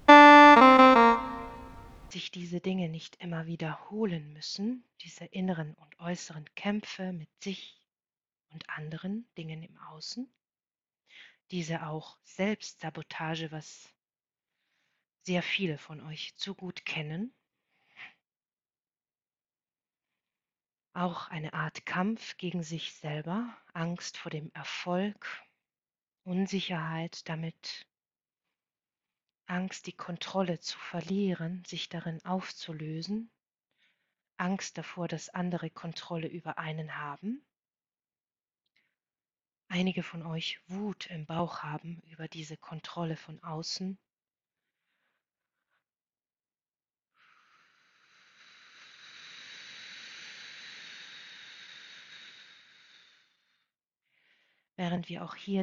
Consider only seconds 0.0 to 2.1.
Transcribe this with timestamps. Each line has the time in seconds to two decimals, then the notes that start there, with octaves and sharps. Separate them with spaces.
0.09 D4
0.56 A#3
0.61 C4
0.78 C4
0.96 A#3